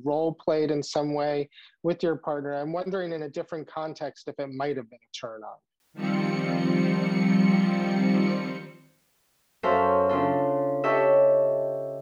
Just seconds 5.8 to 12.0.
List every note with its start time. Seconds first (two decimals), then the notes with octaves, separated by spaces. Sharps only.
5.94 D#3 F3 G3 C4 C#7
9.63 F#2 A4 C5 E5 F5
10.09 C#3 D4 F4 A4
10.84 G4 A4 C#5 D#5 E5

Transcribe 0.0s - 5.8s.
role played in some way with your partner. I'm wondering in a different context if it might have been a turn on.